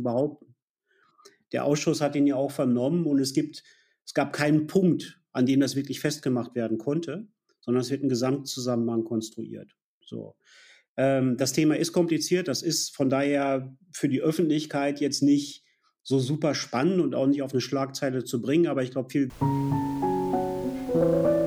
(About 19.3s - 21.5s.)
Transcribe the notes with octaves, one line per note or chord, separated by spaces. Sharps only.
C#3 A#5
C#3 A5
F#3 G#5
C#4 F#5
C4
B4
E3
C5
C#5
E3 D5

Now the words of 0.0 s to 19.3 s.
behaupten. Der Ausschuss hat ihn ja auch vernommen und es gibt, es gab keinen Punkt, an dem das wirklich festgemacht werden konnte, sondern es wird ein Gesamtzusammenhang konstruiert. So. Ähm, das Thema ist kompliziert, das ist von daher für die Öffentlichkeit jetzt nicht so super spannend und auch nicht auf eine Schlagzeile zu bringen, aber ich glaube, viel